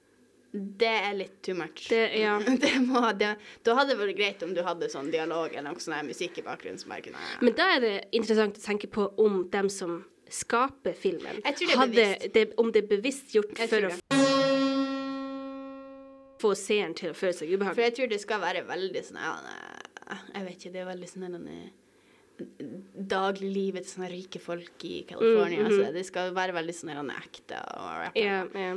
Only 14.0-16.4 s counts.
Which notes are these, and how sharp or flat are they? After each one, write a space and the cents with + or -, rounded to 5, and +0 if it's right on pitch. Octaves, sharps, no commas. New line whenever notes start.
C#4 -45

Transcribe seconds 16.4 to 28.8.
få seeren til å føle seg For jeg tror det skal være veldig sånn Jeg vet ikke, det er veldig sånn Dagliglivet til sånne rike folk i California. Mm, mm, så det skal være veldig sånn ekte yeah. Ja.